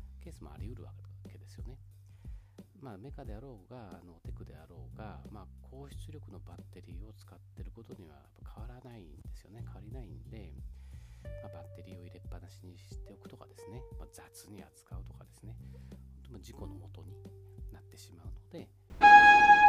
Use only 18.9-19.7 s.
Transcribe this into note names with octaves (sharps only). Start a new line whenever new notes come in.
G#5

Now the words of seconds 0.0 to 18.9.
ケースもあり得るわけですよね。まあ、メカであろうがあのテクであろうが、まあ、高出力のバッテリーを使ってることにはやっぱ変わらないんですよね変わりないんで、まあ、バッテリーを入れっぱなしにしておくとかですね、まあ、雑に扱うとかですね。本当事故のもとになってしまうので